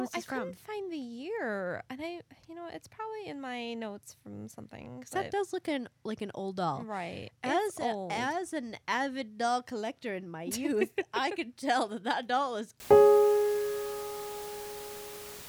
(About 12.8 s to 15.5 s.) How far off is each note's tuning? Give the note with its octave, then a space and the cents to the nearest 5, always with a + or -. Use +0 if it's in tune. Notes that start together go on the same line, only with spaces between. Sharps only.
G#4 +0 C#5 +0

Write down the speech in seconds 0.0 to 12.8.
was I from? couldn't find the year, and I, you know, it's probably in my notes from something. that does look an, like an old doll. right. As a, old. as an avid doll collector in my youth, I could tell that that doll is